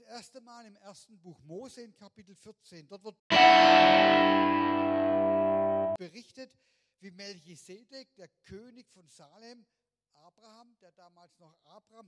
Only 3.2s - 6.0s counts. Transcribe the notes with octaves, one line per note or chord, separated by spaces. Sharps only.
G2 D4 E4 F#5